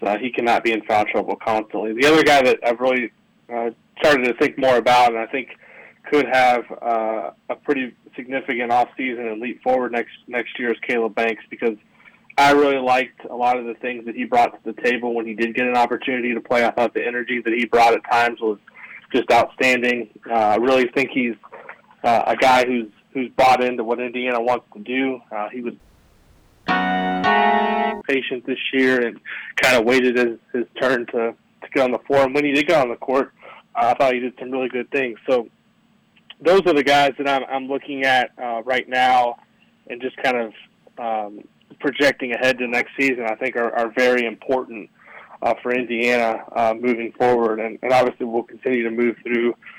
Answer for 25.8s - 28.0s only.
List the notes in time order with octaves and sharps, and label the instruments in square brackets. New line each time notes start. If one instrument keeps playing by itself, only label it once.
[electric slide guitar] F#2 [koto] B3 F#4 A#4 [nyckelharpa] F#5
[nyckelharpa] G#3 A#5 [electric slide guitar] A3 [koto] F#4 [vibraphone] F5 G#5